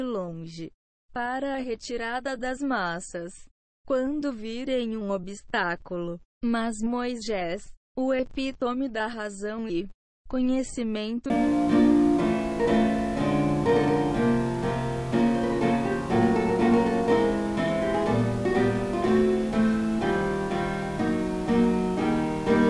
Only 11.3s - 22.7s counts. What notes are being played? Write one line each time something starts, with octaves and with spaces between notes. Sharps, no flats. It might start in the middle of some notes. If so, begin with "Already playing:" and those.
Already playing: F3 A#3 D4 F4
F3 A#3 D4 F4
E3 A3 C#4 F4 B4
A#4
E3 A3 C#4 F4 B4
D3 F3 G#3 C#4
D3 F3 G#3 C#4 A#4
A4
A#4
C3 F3 A#3
C3 F3 A#3 A#4
C#3 F3 A#3 C#4 F4
C5
B4
A#4
C#3 F3 A#3 C#4 F4 A4
G4
A2 F#3 A#3 C#4 F4 A4
A#4
A4
A#4
A2 F#3 A#3 C#4 F4 A4
A#4
A4
E3 G#3 C4 E4 A#4
E3 G#3 C4 E4
G4
G#4
A#2 G3 B3 A4
F#4
A#2 G3 B3 G4
F4
E3 A3 C4 F#4
E3 A3 C4
D#3 G3 C4 F4 G4
D#3 G3 C4 F4
F#3 A#3 D#4
F#3 A#3 D#4
D#3 G3 A#3 D#4 G#4
D#3 G3 A#3 D#4 A#4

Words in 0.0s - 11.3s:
longe para a retirada das massas. Quando virem um obstáculo, mas Moisés, o epítome da razão e conhecimento